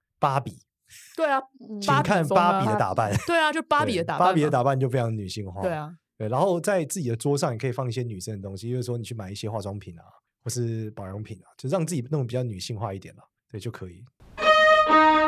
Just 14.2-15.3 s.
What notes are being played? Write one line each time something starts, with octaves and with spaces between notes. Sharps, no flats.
D#5
D#4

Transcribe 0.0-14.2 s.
芭比，对啊，请看芭比的打扮，对啊，就芭比的打扮，芭比的打扮就非常女性化，对啊，对。然后在自己的桌上也可以放一些女生的东西，就是说你去买一些化妆品啊，或是保养品啊，就让自己弄得比较女性化一点了，对就可以，